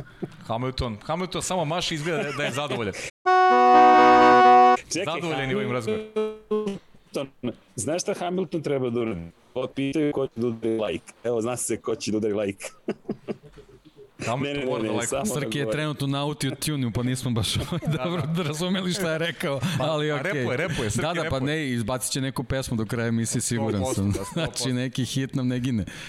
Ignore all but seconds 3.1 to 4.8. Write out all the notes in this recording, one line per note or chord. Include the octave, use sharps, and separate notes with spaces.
F#4 F#5
B3
D#4
B3
F#4
B3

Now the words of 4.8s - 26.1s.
Čekaj, zadovoljan je ovim razgovorom. Znaš šta Hamilton treba da uradi? Pitaju ko će da udari like. Evo, zna se ko će da udari like. Tamo ne, ne, ne, ne, ne, samo Srki je trenutno na audio tune pa nismo baš da, dobro da razumeli šta je rekao, pa, ali okej. Okay. Repuje, repuje, Srki Da, da, pa ne, izbacit će neku pesmu do kraja emisije, siguran sam. Da, znači, neki hit nam ne gine.